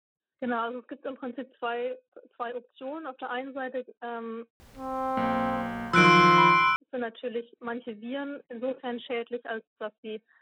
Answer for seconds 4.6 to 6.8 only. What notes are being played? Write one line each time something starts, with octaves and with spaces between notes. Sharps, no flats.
C4
B1 A#3
C2 D#3 F3 F#3 C6 E6 F#6 D7
B5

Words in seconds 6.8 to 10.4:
sind natürlich manche Viren insofern schädlich, als dass sie